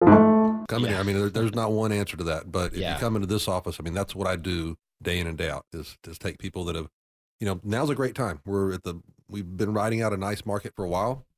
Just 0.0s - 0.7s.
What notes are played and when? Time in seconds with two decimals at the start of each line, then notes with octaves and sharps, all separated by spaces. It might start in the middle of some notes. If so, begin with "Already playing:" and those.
0.01 F3
0.07 G#2
0.12 A3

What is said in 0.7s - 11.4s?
Come in Yeah. here. I mean, there, there's not one answer to that. But if Yeah. you come into this office, I mean, that's what I do day in and day out is is take people that have, you know, now's a great time. We're at the we've been riding out a nice market for a while.